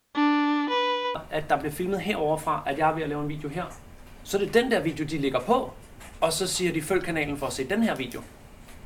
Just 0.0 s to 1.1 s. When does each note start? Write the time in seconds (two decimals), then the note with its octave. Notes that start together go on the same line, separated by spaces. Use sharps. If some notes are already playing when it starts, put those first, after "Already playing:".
0.15 D4
0.70 B4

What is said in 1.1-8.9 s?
at der bliver filmet heroverfra, at jeg er ved at lave en video her. Så det er den der video, de ligger på, og så siger de, følg kanalen for at se den her video.